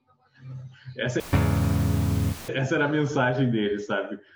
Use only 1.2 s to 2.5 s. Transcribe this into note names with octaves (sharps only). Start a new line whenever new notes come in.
E2 G#2 C#3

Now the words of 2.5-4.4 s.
essa era a mensagem dele, sabe?